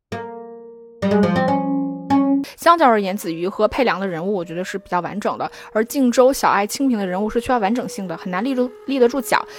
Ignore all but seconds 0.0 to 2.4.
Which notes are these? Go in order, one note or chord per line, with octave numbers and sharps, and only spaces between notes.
A#3
G3
G#3
F3
C4
C#4
C#4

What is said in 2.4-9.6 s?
相较而言，子瑜和佩良的人物，我觉得是比较完整的。而靖州、小爱、清平的人物是缺乏完整性的，很难立住立得住脚。